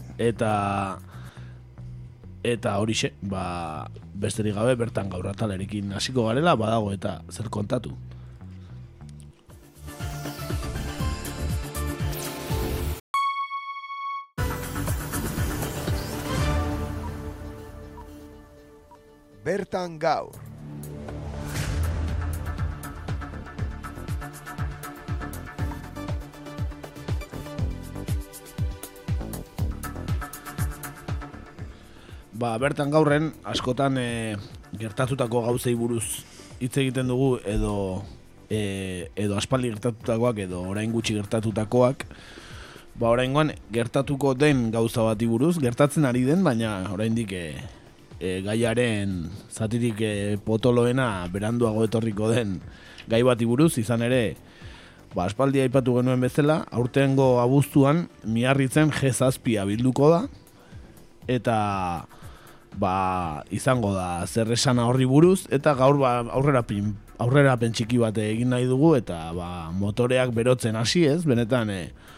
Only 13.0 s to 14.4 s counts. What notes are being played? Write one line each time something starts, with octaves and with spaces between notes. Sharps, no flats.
C#6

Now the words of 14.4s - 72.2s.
Bertan gaur. ba, bertan gaurren, askotan e, gertatutako gauzei buruz hitz egiten dugu edo e, edo aspaldi gertatutakoak edo orain gutxi gertatutakoak ba oraingoan gertatuko den gauza bati buruz gertatzen ari den baina oraindik e, e, gaiaren zatirik e, potoloena beranduago etorriko den gai bati buruz izan ere ba aspaldi aipatu genuen bezala aurtengo abuztuan miarritzen G7 bilduko da eta ba, izango da zer esana horri buruz eta gaur ba, aurrera pin, aurrera pentsiki bat egin nahi dugu eta ba, motoreak berotzen hasi ez benetan e,